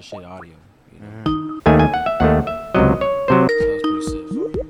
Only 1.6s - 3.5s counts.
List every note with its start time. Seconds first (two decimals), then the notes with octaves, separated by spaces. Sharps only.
1.66 D#2 D#3 A3 G#5
1.79 G#5
1.94 F#5
2.06 E5
2.20 D#2 D#3 A3 F#5
2.47 E5
2.74 C#2 C3 F#3 D#5
3.01 C#5
3.28 C3 F#3 C5